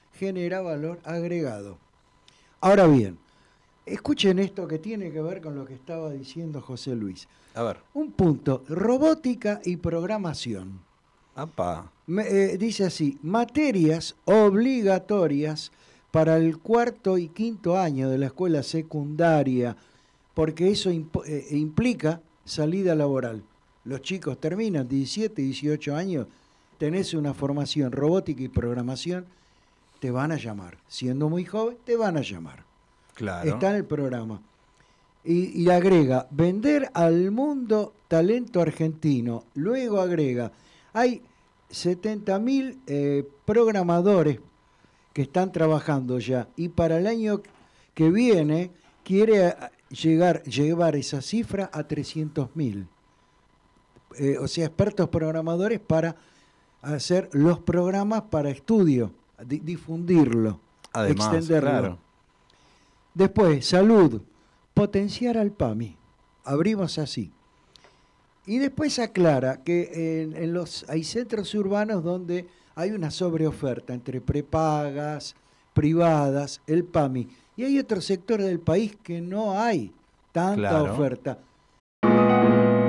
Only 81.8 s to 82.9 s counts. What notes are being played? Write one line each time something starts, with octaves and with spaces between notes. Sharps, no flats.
A#2 G#3 B3 C#6
D#6
F#5
A#2 G#3 B3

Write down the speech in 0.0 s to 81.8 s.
genera valor agregado. Ahora bien, escuchen esto que tiene que ver con lo que estaba diciendo José Luis. A ver. Un punto, robótica y programación. Apa. Me- eh, dice así, materias obligatorias para el cuarto y quinto año de la escuela secundaria, porque eso impo- eh, implica salida laboral. Los chicos terminan 17, 18 años, tenés una formación robótica y programación, te van a llamar. Siendo muy joven, te van a llamar. Claro. Está en el programa. Y, y agrega, vender al mundo talento argentino. Luego agrega, hay 70.000 eh, programadores que están trabajando ya y para el año que viene quiere llegar llevar esa cifra a 300.000. Eh, o sea, expertos programadores para hacer los programas para estudio, di- difundirlo, Además, extenderlo. claro. Después, salud, potenciar al PAMI. Abrimos así. Y después aclara que en, en los, hay centros urbanos donde hay una sobreoferta entre prepagas, privadas, el PAMI. Y hay otros sectores del país que no hay tanta Claro. oferta.